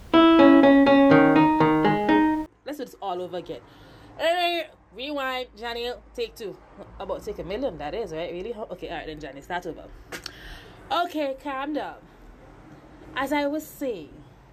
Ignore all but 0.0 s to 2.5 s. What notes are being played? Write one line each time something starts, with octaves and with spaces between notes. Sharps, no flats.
E4
C#4
C#4
C#4
D#3
D#4
D#3
G#3
D#4